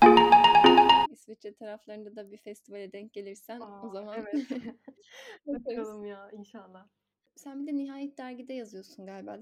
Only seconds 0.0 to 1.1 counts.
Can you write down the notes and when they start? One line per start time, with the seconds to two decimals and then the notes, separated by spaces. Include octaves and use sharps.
0.02 A#3 F4 G#4 G#5
0.17 A#5
0.32 G#5
0.44 A#5
0.55 G#5
0.64 C4 F4 G#4 A#5
0.78 G#5
0.89 A#5